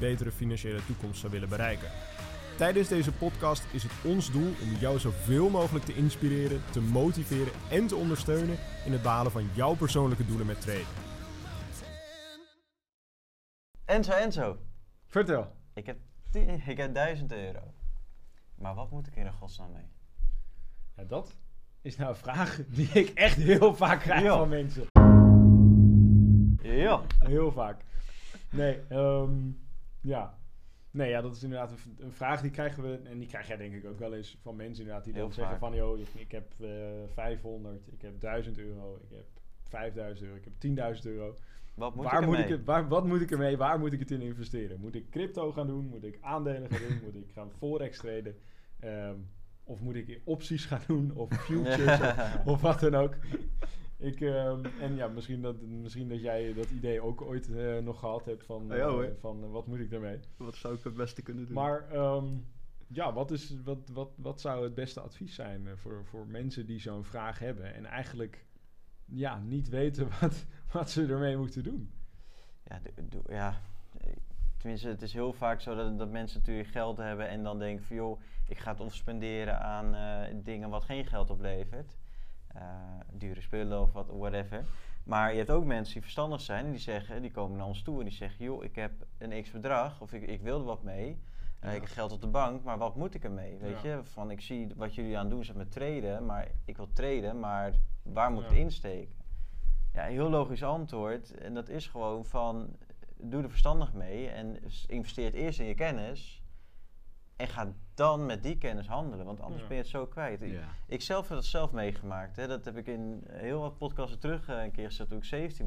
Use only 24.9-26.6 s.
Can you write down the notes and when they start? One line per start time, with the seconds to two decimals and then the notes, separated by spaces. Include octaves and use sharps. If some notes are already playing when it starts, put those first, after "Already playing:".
24.96 G1 C2 G#2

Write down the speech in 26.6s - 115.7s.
Ja. Heel vaak. Nee, ehm, ja. Nee, ja, dat is inderdaad een, vraag die krijgen we, en die krijg jij denk ik ook wel eens van mensen inderdaad, die Heel dan zeggen van, joh, ik, ik heb eh 500, ik heb 1000 euro, ik heb 5000 euro, ik heb 10.000 euro. Wat moet waar ik moet ik het, waar, wat moet ik ermee, waar moet ik het in investeren? Moet ik crypto gaan doen? Moet ik aandelen gaan doen? Moet ik gaan forex traden? Ehm, of moet ik opties gaan doen? Of futures? of, of wat dan ook. Ik, ehm, en ja, misschien dat, misschien dat jij dat idee ook ooit eh, nog gehad hebt van, eh, van eh, wat moet ik daarmee. Wat zou ik het beste kunnen doen? Maar ehm, ja, wat, is, wat, wat, wat zou het beste advies zijn voor, voor mensen die zo'n vraag hebben en eigenlijk ja, niet weten wat, wat ze ermee moeten doen? Ja, doe- ja, tenminste, het is heel vaak zo dat, dat mensen natuurlijk geld hebben en dan denken van joh, ik ga het of spenderen aan eh, dingen wat geen geld oplevert. Eh, dure spullen of wat, whatever. Maar je hebt ook mensen die verstandig zijn en die zeggen, die komen naar ons toe en die zeggen, joh, ik heb een x bedrag of ik, ik wil er wat mee. Eh, Ja. Ik heb geld op de bank, maar wat moet ik ermee? Weet Ja. je, van ik zie wat jullie aan het doen zijn met traden, maar ik wil traden, maar waar moet ik het insteken? Ja, heel logisch antwoord. En dat is gewoon van, doe er verstandig mee en investeer eerst in je kennis. En ga dan met die kennis handelen, want anders Ja. ben je het zo kwijt. Ik, Ja. ik zelf heb dat zelf meegemaakt. Hè. Dat heb ik in heel wat podcasten terug eh, een keer gezet toen ik 17